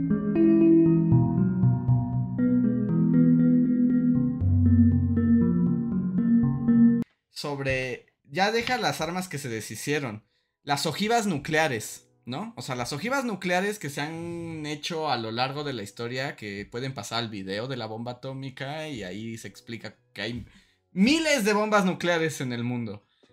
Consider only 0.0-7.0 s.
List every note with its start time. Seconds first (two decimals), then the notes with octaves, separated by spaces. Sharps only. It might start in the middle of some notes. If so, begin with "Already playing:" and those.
Already playing: E3 C#4
0.10 G#3
0.35 E4
0.61 E4
0.86 E3
1.12 B2
1.38 F#3
1.63 B2
1.88 B2
2.13 B2
2.39 B3
2.64 G#3
2.89 E3
3.14 B3
3.39 B3
3.65 B3
3.90 B3
4.15 C#3
4.41 F#2
4.66 A#3
4.92 C#3
5.17 A#3
5.41 F3
5.67 C#3
5.92 F#3
6.18 A#3
6.43 C#3
6.68 A#3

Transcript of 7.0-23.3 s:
sobre... Ya deja las armas que se deshicieron. Las ojivas nucleares, ¿no? O sea, las ojivas nucleares que se han hecho a lo largo de la historia, que pueden pasar al video de la bomba atómica y ahí se explica que hay miles de bombas nucleares en el mundo.